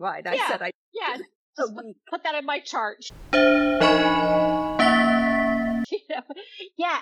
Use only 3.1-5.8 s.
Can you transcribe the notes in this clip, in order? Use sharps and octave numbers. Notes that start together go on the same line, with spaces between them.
D4 C5 E5
F3 D#4 D#5 G#5 B5 C#6
A#3 C#4 E5 A6 B6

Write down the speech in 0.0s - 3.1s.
wine. I yeah, said I, yeah, put, put that in my chart.